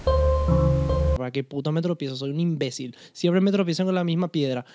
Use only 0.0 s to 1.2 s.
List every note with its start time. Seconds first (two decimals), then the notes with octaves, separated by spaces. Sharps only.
0.07 D2 C5
0.48 C#3 E3
0.89 D2 C5